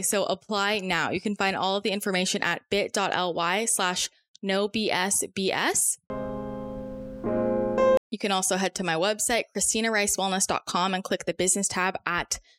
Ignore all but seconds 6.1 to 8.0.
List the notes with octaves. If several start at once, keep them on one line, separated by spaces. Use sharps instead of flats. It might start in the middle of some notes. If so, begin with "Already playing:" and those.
Already playing: C3 G#3 C4 C5
A#2 G#3 C4
C5